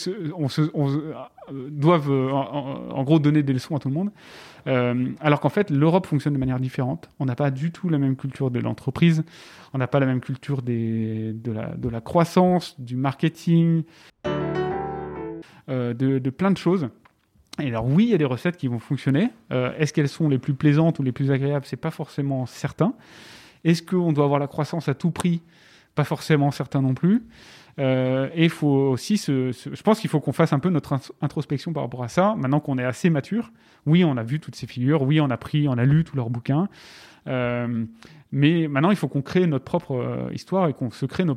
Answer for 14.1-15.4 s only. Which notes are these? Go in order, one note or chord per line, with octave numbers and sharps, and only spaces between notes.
D2 D3 F#3 D4
E4
F#4
D2 D3 F#3 G4
E3 A4